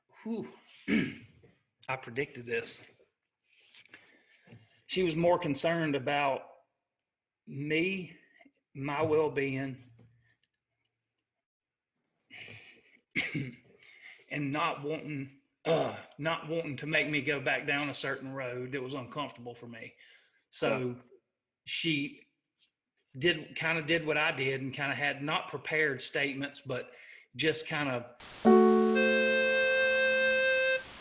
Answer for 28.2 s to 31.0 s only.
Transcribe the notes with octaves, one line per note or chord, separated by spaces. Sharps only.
A3 F#4
C5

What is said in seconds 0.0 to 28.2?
Whew, I predicted this. She was more concerned about me, my well being, and not wanting uh, not wanting to make me go back down a certain road that was uncomfortable for me. So she did kind of did what I did and kind of had not prepared statements, but just kind of